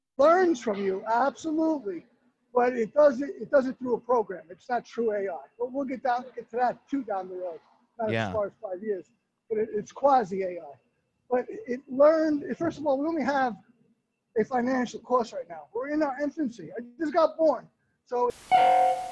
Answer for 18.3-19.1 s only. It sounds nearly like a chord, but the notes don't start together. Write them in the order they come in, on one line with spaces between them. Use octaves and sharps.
F#5 F5 C5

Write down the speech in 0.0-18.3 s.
learns from you absolutely, but it does it. It does it through a program. It's not true AI. But we'll get down get to that too down the road. Not Yeah. as far as five years, but it, it's quasi AI. But it learned. First of all, we only have a financial course right now. We're in our infancy. I just got born. So